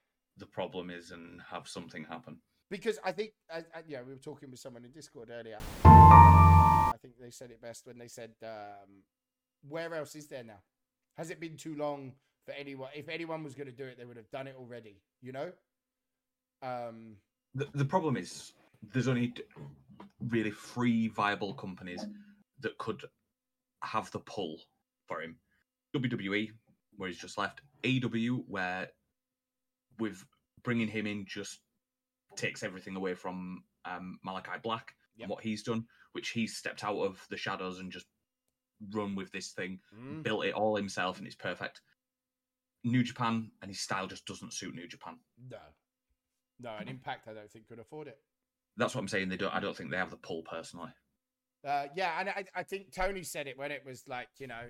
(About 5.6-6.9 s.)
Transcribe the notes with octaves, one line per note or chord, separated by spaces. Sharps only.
F2 D#3 A3 A5 C6
A#5 D6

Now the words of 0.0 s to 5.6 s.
the problem is and have something happen. because I think, I, I, yeah, we were talking with someone in Discord earlier.